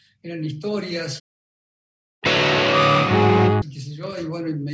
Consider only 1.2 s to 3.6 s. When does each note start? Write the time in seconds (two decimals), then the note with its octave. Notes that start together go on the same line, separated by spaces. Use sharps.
2.26 A2 D3 F#3 A3 B4 C#5
2.71 D6 D#6
3.11 G#2 F#4 G#4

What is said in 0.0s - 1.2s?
eran historias